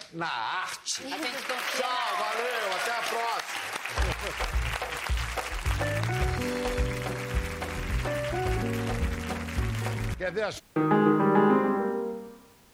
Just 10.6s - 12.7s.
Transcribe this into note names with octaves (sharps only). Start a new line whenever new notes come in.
D#3
G#3
D#3
G3
G#3
C4
G3
A#3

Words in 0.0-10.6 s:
na arte. A gente. Tchau, valeu. Até a próxima. Quer ver as